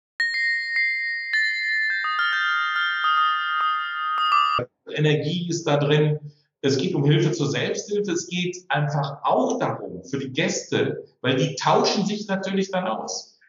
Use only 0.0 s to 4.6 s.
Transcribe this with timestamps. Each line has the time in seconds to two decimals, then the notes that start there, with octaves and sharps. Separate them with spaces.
0.20 A#6
0.34 C7
0.76 C7
1.33 A6
1.90 G6
2.04 D#6
2.19 F6
2.33 G6
2.76 F6
3.04 D#6
3.18 D#6
3.61 D#6
4.18 D#6
4.32 D6